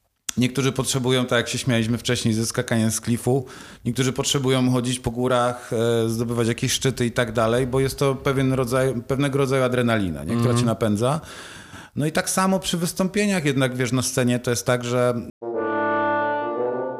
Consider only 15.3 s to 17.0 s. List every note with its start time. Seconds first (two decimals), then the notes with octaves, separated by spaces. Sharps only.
15.42 A#2
15.53 A2 D4
16.41 A#2
16.56 B2
16.71 C3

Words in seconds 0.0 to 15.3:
niektórzy potrzebują, tak jak się śmialiśmy wcześniej ze skakaniem z klifu, niektórzy potrzebują chodzić po górach, e, zdobywać jakieś szczyty i tak dalej, bo jest to pewien rodzaj, pewnego rodzaju adrenalina, nie? która cię napędza. No i tak samo przy wystąpieniach jednak, wiesz, na scenie to jest tak, że